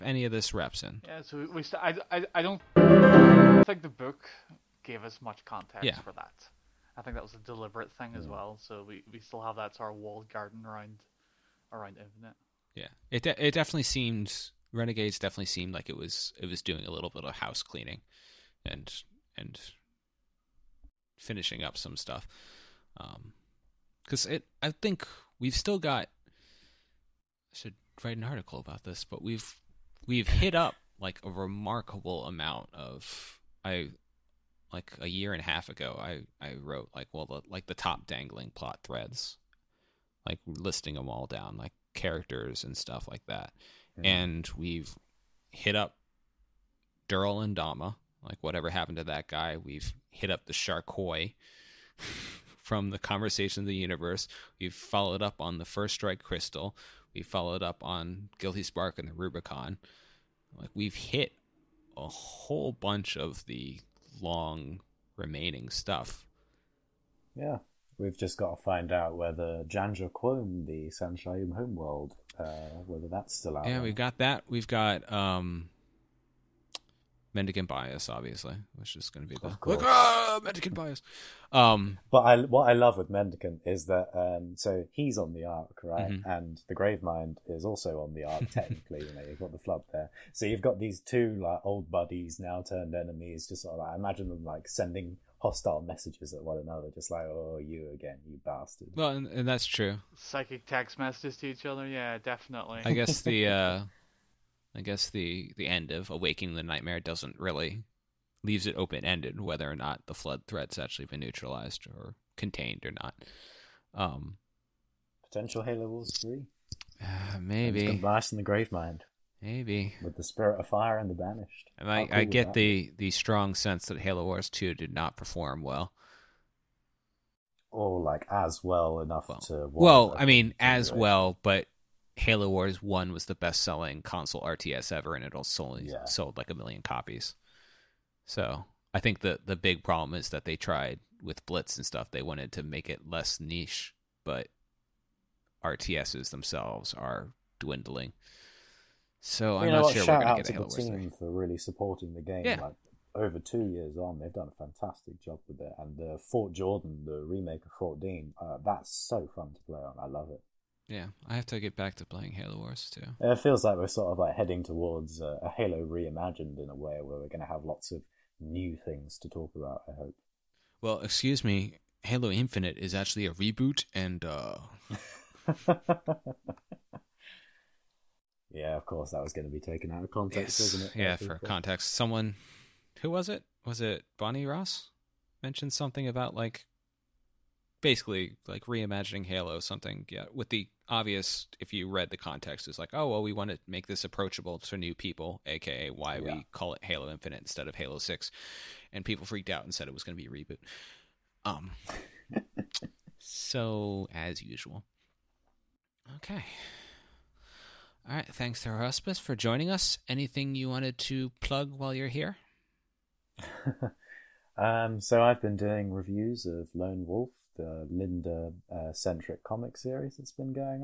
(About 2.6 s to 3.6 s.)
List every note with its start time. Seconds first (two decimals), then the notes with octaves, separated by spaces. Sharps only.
2.76 E3 G3 C4 E4 D5
2.90 C#5
3.02 C5 D5
3.13 C3 E3 G3 C4 E4